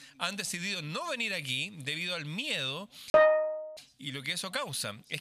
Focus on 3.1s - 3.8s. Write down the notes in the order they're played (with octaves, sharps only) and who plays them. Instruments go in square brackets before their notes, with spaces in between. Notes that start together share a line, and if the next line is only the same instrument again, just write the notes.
[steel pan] D#5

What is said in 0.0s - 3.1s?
han decidido no venir aquí debido al miedo